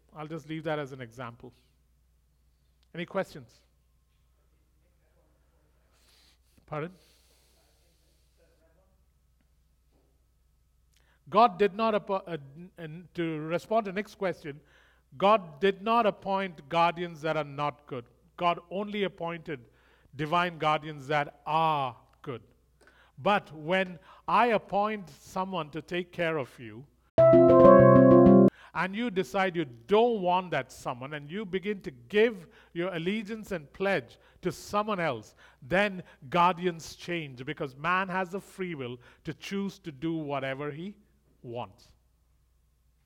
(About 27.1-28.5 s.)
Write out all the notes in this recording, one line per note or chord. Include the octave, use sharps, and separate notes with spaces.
C3 E5
C4 F4
F4 C5
C5
G3 C#5
C3
C4
F4
G3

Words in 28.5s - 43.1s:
and you decide you don't want that someone, and you begin to give your allegiance and pledge to someone else, then guardians change because man has the free will to choose to do whatever he wants.